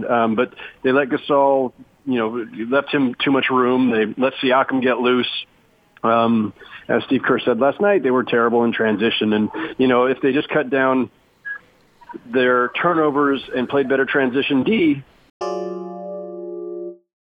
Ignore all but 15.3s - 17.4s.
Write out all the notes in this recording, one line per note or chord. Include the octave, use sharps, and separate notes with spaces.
F#3 F4 G#4 D5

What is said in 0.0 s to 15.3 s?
Um, but they let Gasol, you know, left him too much room. They let Siakam get loose. Um, as Steve Kerr said last night, they were terrible in transition. And, you know, if they just cut down their turnovers and played better transition D,